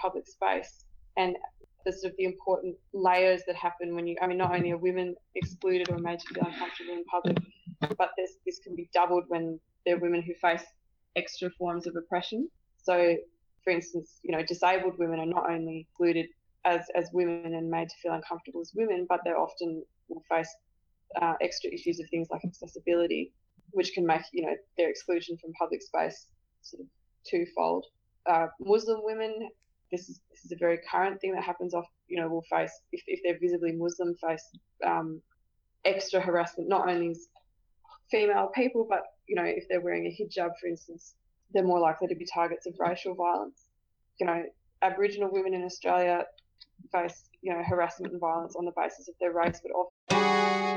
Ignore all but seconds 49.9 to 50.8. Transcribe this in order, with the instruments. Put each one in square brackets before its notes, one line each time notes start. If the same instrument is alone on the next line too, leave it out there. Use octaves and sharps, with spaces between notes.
[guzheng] G3 [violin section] F#4 G#4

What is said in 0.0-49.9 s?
public space and the sort of the important layers that happen when you, I mean, not only are women excluded or made to feel uncomfortable in public, but this, this can be doubled when there are women who face extra forms of oppression. So, for instance, you know, disabled women are not only excluded as, as women and made to feel uncomfortable as women, but they often will face uh, extra issues of things like accessibility, which can make, you know, their exclusion from public space sort of twofold. Uh, Muslim women, this is this is a very current thing that happens. Off, you know, will face if, if they're visibly Muslim, face um, extra harassment. Not only female people, but you know, if they're wearing a hijab, for instance, they're more likely to be targets of racial violence. You know, Aboriginal women in Australia face you know harassment and violence on the basis of their race, but